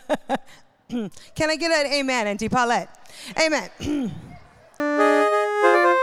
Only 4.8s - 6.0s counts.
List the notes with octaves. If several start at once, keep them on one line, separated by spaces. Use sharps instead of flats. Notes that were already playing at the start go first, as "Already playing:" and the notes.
Already playing: D4
G#4 D#5
G#4
F4 C5
D5
C5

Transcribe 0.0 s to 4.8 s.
Can I get an amen, Auntie Paulette? Amen.